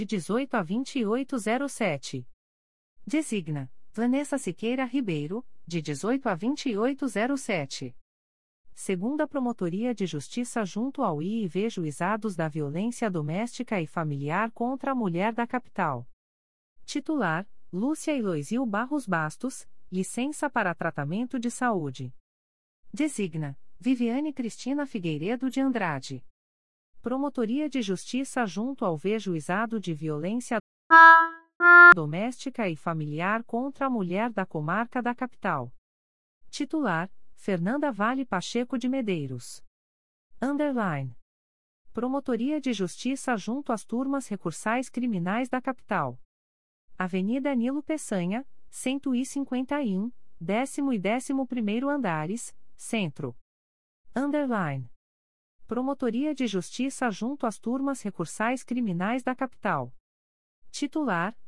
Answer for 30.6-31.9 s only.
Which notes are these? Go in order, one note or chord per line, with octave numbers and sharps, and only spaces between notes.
E4
F4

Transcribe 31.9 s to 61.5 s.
Doméstica e Familiar contra a Mulher da Comarca da Capital. Titular: Fernanda Vale Pacheco de Medeiros. Underline. Promotoria de Justiça junto às turmas recursais criminais da Capital. Avenida Nilo Peçanha, 151, décimo e décimo primeiro andares, Centro. Underline. Promotoria de Justiça junto às turmas recursais criminais da capital. Titular: